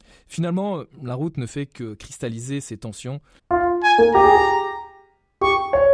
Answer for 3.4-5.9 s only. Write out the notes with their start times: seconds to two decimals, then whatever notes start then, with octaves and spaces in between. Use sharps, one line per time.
3.51 F4
3.83 G#5
3.98 A#3
4.14 G4 A#5
4.24 G#4
4.35 G4
5.41 G4 C#6
5.73 C#5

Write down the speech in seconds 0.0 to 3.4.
Finalement, la route ne fait que cristalliser ces tensions